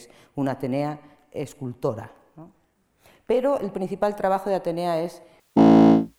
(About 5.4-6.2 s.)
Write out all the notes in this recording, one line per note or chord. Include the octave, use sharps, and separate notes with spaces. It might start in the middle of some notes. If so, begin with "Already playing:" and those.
A1